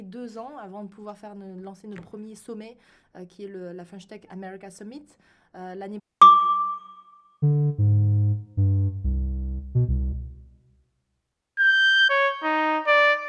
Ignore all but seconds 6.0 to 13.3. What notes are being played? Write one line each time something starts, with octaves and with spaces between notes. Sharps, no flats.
D6
D3
G#2
G2
C2
B2
C2
G6
C#5
D#4
D5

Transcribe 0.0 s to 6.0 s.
deux ans avant de pouvoir faire nos- lancer notre premier sommet, euh, qui est le, la French Tech America Summit. Euh, L'année